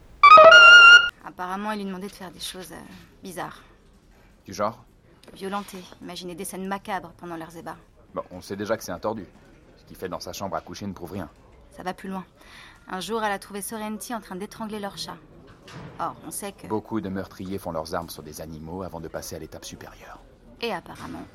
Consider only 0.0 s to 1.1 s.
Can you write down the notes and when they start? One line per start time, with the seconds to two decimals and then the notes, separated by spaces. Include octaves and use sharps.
0.23 D6
0.30 D#6
0.37 D#5
0.44 E5
0.51 F6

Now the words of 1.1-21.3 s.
Apparemment, il lui demandait de faire des choses euh, bizarres. Du genre? Violenter, imaginer des scènes macabres pendant leurs ébats. Bon, on sait déjà que c'est un tordu. Ce qu'il fait dans sa chambre à coucher ne prouve rien. Ça va plus loin. Un jour, elle a trouvé Sorrenti en train d'étrangler leur chat. Or, on sait que... Beaucoup de meurtriers font leurs armes sur des animaux avant de passer à l'étape supérieure. Et apparemment,